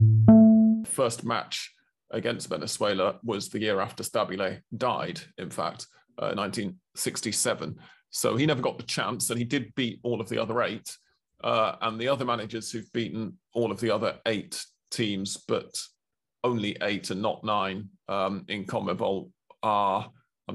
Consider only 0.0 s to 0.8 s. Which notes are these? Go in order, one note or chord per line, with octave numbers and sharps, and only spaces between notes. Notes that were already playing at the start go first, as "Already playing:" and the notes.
Already playing: A2
A3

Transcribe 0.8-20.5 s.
first match against Venezuela was the year after Stabile died, in fact, uh, 1967. So he never got the chance, and he did beat all of the other eight. Uh, and the other managers who've beaten all of the other eight teams, but only eight and not nine um, in CONMEBOL are. I'm